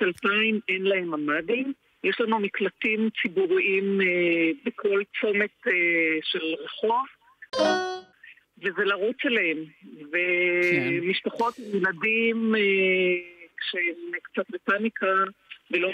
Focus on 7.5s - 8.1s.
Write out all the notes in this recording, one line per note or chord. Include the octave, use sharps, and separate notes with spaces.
C5
D#4
F#4